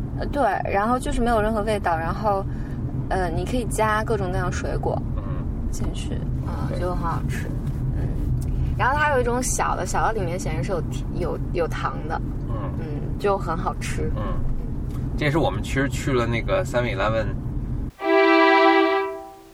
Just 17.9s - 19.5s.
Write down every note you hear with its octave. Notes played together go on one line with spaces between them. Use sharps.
E4 G4